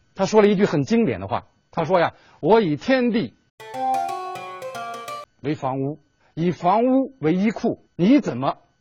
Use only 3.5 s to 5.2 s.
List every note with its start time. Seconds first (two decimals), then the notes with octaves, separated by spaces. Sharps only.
3.60 A3
3.74 C4
3.94 F4
4.09 F#4
4.35 F#3
4.62 C5
4.75 A#3
4.94 A#3
5.08 D5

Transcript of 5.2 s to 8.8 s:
为房屋，以房屋为衣裤，你怎么